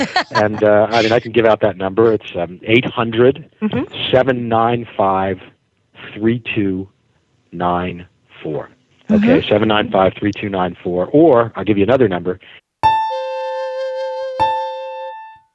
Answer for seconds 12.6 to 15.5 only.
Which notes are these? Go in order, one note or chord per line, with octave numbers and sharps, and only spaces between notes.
A5
C5
A5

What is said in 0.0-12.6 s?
and uh, I mean, I can give out that number. It's um, eight hundred seven nine five three two nine four. Okay, seven nine five three two nine four, or I'll give you another number,